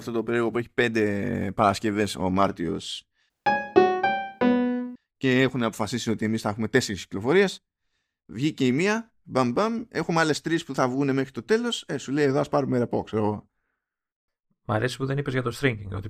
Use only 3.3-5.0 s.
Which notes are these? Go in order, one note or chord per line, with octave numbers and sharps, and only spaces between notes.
G#5
F#4
G5
B3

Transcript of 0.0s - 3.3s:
αυτό το περίεργο που έχει πέντε Παρασκευές ο Μάρτιος